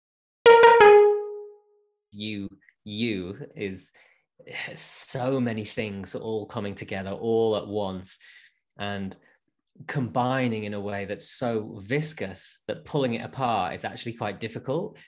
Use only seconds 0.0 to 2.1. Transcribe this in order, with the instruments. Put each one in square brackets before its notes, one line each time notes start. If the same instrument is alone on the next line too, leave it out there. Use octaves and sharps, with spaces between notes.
[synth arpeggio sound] A#4
A#4
G#4